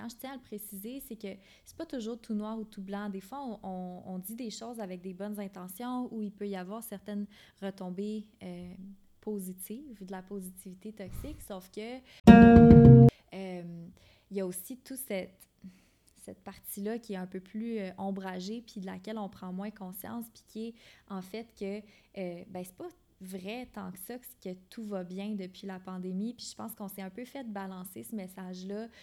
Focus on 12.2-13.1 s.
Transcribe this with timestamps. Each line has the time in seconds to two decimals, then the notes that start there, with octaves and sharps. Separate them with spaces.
12.27 G#3 A#3
12.42 F3
12.56 D#3
12.70 D3
12.85 C3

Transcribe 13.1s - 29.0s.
il y a aussi toute cette cette partie-là qui est un peu plus ombragée, puis de laquelle on prend moins conscience, puis qui est en fait que, euh, ben, c'est pas vrai tant que ça que tout va bien depuis la pandémie. Puis je pense qu'on s'est un peu fait balancer ce message-là